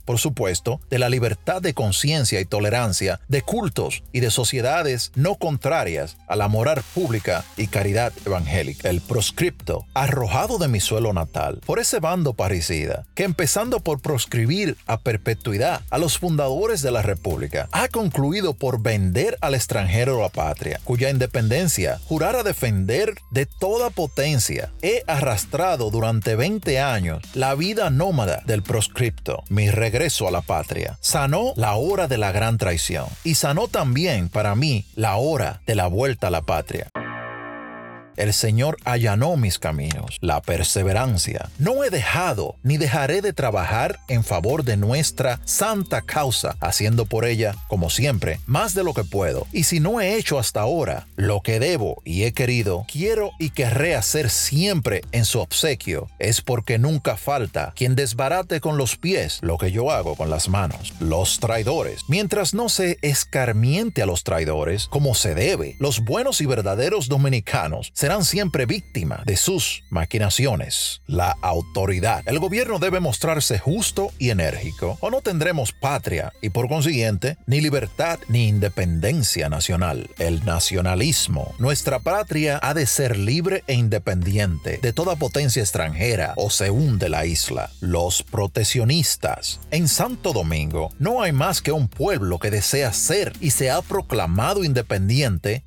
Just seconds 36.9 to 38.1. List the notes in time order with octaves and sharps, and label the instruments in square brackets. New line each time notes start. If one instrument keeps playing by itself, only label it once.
[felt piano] A#1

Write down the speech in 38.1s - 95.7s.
El Señor allanó mis caminos, la perseverancia. No he dejado ni dejaré de trabajar en favor de nuestra santa causa, haciendo por ella, como siempre, más de lo que puedo. Y si no he hecho hasta ahora lo que debo y he querido, quiero y querré hacer siempre en su obsequio, es porque nunca falta quien desbarate con los pies lo que yo hago con las manos. Los traidores. Mientras no se escarmiente a los traidores como se debe, los buenos y verdaderos dominicanos serán siempre víctimas de sus maquinaciones. La autoridad. El gobierno debe mostrarse justo y enérgico, o no tendremos y por consiguiente ni libertad ni independencia nacional. El nacionalismo. Nuestra patria ha de ser libre e independiente de toda potencia extranjera o se hunde la isla. Los proteccionistas. En Santo Domingo no hay más que un pueblo que desea ser y se ha proclamado independiente